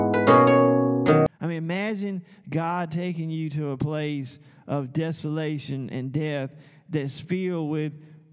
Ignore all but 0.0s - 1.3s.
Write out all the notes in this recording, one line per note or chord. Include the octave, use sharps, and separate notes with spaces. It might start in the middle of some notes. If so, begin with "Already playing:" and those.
Already playing: G#2 E3 G#3 B3 F#5
B4
B2 A#3 C#4 C#5
C#5
D#3 F#3